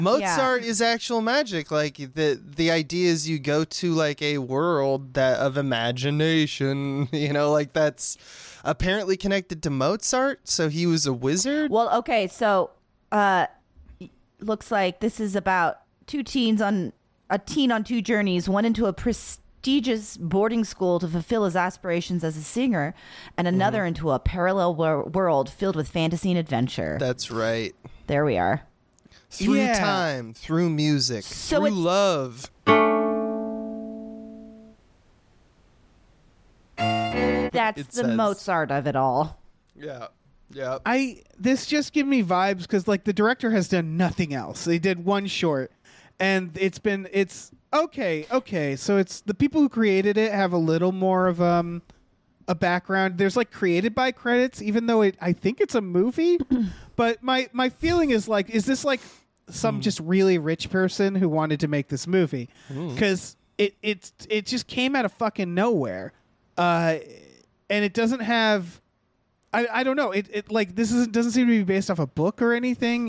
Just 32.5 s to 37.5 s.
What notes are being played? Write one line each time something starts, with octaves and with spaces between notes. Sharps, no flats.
A3 C#4 D4
A2 F5
D2 B3